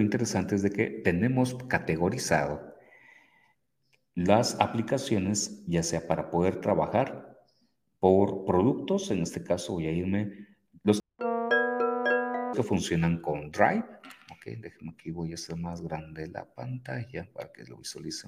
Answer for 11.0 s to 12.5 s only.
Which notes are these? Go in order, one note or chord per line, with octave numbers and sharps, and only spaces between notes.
A#3 B4
B3 A#4 D5
A#4
D5
B4
F5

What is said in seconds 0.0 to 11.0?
interesante es de que tenemos categorizado las aplicaciones, ya sea para poder trabajar por productos, en este caso voy a irme los